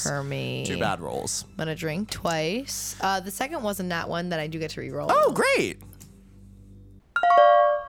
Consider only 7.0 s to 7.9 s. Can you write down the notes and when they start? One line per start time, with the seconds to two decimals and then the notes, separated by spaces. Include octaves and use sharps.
7.16 F6
7.23 F5
7.30 C#6
7.38 D5